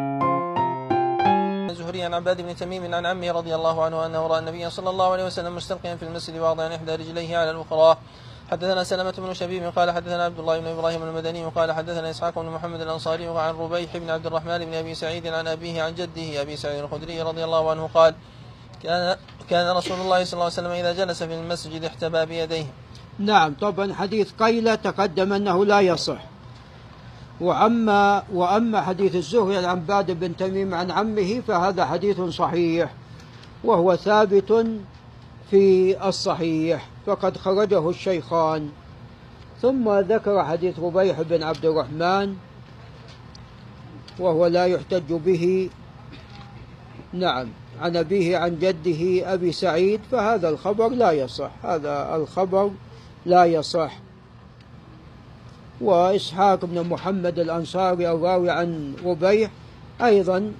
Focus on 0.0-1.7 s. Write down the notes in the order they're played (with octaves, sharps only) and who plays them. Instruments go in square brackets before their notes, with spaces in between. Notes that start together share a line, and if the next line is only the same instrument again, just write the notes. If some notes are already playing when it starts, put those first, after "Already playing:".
Already playing: [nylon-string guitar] C#3
[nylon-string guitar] F3 [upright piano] C6
[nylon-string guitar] C3 [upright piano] A#5
[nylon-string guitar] F4 [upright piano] G5
[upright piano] G5
[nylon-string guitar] G3 [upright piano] G#5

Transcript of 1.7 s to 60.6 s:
الزهري عن عباد بن تميم عن عمه رضي الله عنه أنه رأى النبي صلى الله عليه وسلم مستلقيا في المسجد واضعا إحدى رجليه على الأخرى. حدثنا سلمة بن شبيب قال حدثنا عبد الله بن إبراهيم المدني قال حدثنا إسحاق بن محمد الأنصاري عن ربيح بن عبد الرحمن بن أبي سعيد عن أبيه عن جده أبي سعيد الخدري رضي الله عنه قال كان كان رسول الله صلى الله عليه وسلم إذا جلس في المسجد احتبى بيديه. نعم طبعا حديث قيلة تقدم أنه لا يصح وأما وأما حديث الزهري عن عباد بن تميم عن عمه فهذا حديث صحيح وهو ثابت في الصحيح فقد خرجه الشيخان. ثم ذكر حديث ربيح بن عبد الرحمن وهو لا يحتج به. نعم عن أبيه عن جده أبي سعيد فهذا الخبر لا يصح هذا الخبر لا يصح. وإسحاق بن محمد الأنصاري الراوي عن ربيع أيضا